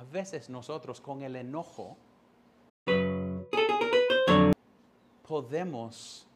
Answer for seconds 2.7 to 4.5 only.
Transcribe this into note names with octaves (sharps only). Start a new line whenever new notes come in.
F#2 C#3 F#3 B4
G#4
A4
G#4
A#4
B4
C5
F2 D3 F#3 C#5